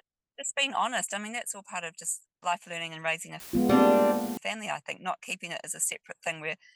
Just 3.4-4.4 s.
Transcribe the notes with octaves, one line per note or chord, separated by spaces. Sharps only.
G#3 B3 F4
G3 A#3 C4 D4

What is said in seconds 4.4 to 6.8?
family, I think, not keeping it as a separate thing where,